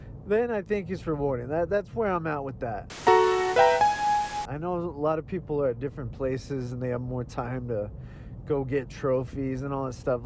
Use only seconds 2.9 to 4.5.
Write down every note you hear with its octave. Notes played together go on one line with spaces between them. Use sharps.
F#4 A4 F#5 A#5
B4 E5 G5 A#5
G#5